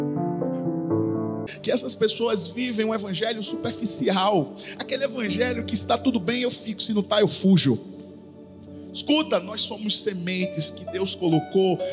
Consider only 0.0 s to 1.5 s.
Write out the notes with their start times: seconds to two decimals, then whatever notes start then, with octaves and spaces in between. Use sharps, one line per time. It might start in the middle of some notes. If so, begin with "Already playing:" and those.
Already playing: D3 B3
0.16 F3
0.41 C4
0.65 E3
0.90 A2
1.15 A3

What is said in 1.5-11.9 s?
que essas pessoas vivem um evangelho superficial. Aquele evangelho que está tudo bem, eu fico, se não está, eu fujo. Escuta, nós somos sementes que Deus colocou